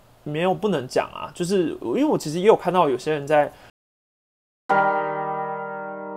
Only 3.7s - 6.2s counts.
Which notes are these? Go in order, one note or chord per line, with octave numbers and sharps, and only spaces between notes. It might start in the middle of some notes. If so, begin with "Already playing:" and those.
D#3 G3 A#4